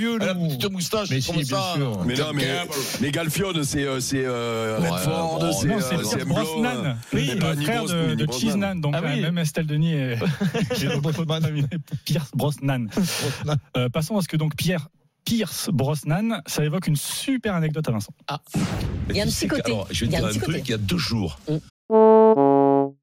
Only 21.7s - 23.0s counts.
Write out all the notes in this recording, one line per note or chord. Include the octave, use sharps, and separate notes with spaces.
A3
C#3